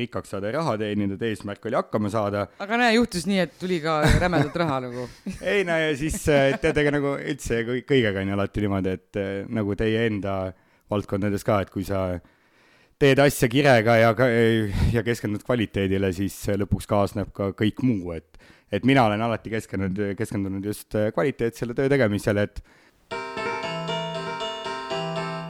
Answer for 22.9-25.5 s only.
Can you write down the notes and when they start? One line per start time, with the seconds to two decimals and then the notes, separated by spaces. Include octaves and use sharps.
23.11 C3 A#4
23.37 C3 A4
23.45 A#4
23.53 A4
23.63 E3 A4
23.88 A3 A#4
24.15 C3
24.27 A#4
24.40 A3
24.65 C3 A#4
24.90 E3 G4
25.16 C3 A4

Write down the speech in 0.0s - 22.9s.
rikkaks saada ja raha teenida, et eesmärk oli hakkama saada. aga näe, juhtus nii, et tuli ka rämedat raha nagu ei no ja siis äh, tead, ega nagu üldse kõigega on ju alati niimoodi, et äh, nagu teie enda valdkondades ka, et kui sa teed asja kirega ja, ja keskendud kvaliteedile, siis lõpuks kaasneb ka kõik muu, et et mina olen alati keskendunud, keskendunud just kvaliteetsele töö tegemisele, et